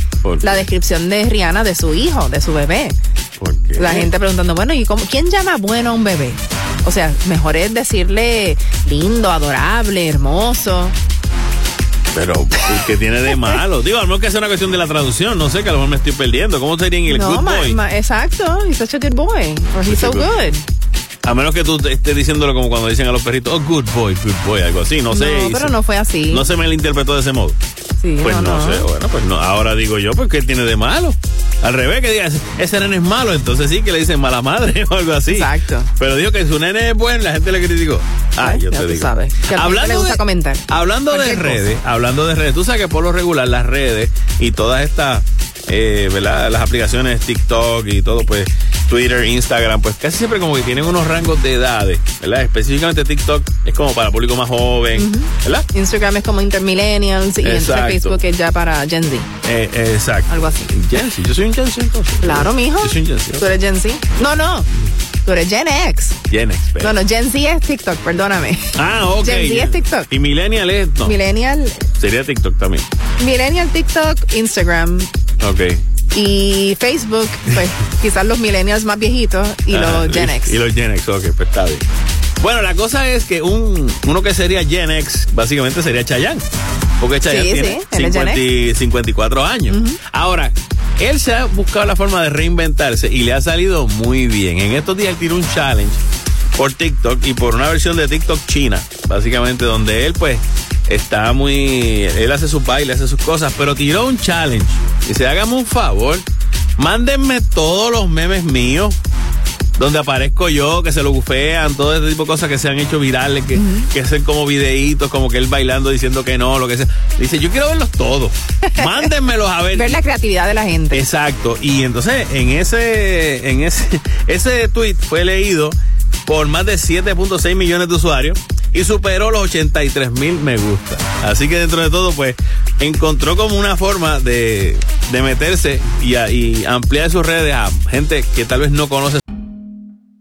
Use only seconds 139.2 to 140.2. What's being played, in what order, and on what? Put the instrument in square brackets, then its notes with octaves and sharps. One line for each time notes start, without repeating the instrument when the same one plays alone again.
[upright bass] G#3 B3